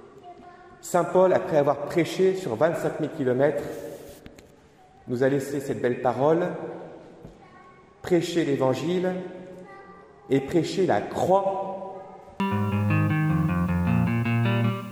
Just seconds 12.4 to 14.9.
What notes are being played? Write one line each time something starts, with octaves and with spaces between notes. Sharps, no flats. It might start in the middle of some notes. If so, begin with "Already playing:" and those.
Already playing: G3
G#2
G#2
D#3
D#3
F2
F2
F2
A#2
A#2
A#2
G3
G3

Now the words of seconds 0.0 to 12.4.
Saint Paul, après avoir prêché sur 25 000 kilomètres, nous a laissé cette belle parole, prêcher l'Évangile et prêcher la croix,